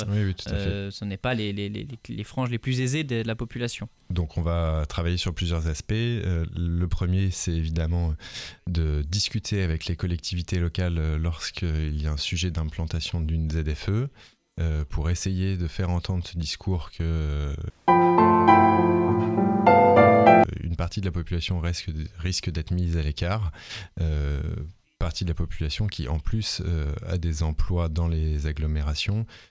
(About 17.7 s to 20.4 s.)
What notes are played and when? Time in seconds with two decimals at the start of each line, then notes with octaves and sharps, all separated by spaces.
17.88 F3 G5 B5
18.18 A3 A5 C6
18.48 E4 G5 B5
18.77 F3
19.08 A2
19.37 G3
19.66 B3 F5 A5
19.96 A2 D5 F5
20.26 F3 E5 G5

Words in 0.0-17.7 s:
Oui, oui tout à fait. Euh, ce n'est pas les, les, les, les, franges les plus aisées de la population. Donc on va travailler sur plusieurs aspects. Euh, le premier, c'est évidemment de discuter avec les collectivités locales lorsqu'il y a un sujet d'implantation d'une ZFE. Euh, pour essayer de faire entendre ce discours que euh,